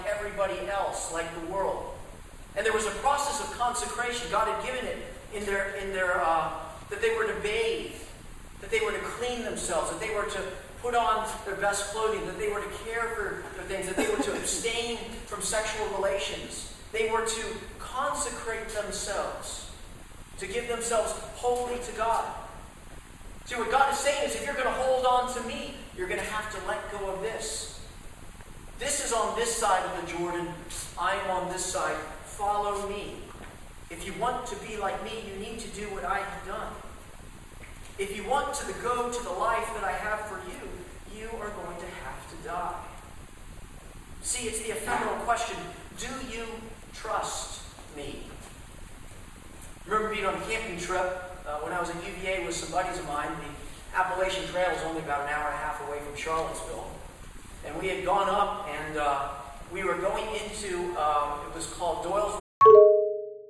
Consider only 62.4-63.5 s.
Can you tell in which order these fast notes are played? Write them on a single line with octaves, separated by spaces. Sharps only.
C#6 A4 G#4 D#5